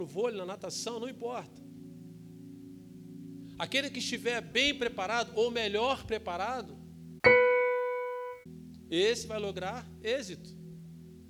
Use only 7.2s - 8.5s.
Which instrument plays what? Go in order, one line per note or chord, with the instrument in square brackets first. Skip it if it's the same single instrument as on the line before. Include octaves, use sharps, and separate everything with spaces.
[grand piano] B4 B6 C#7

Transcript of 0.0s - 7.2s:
vôlei, na natação, não importa. Aquele que estiver bem preparado ou melhor preparado,